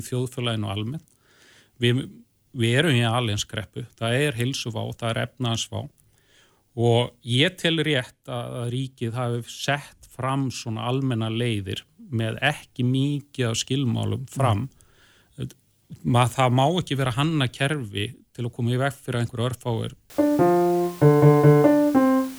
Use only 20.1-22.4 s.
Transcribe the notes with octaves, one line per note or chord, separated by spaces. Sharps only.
D4
F3
D3
D3
D3
D4
C4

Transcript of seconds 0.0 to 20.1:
þjóðfélaginu almennt. Við, við erum í allinskreppu, það er hilsuvá, það er efnaðsvá og ég tel rétt að ríkið hafi sett fram svona almenna leiðir með ekki mikið af skilmálum fram. Mm. Það má ekki vera hanna kerfi til að koma í vekk fyrir einhverju örfáir